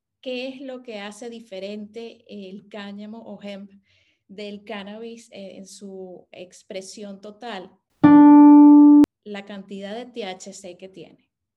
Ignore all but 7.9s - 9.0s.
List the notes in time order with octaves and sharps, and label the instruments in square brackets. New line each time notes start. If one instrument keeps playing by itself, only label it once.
[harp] D4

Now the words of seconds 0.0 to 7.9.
¿Qué es lo que hace diferente el cáñamo o hemp del cannabis eh, en su expresión total?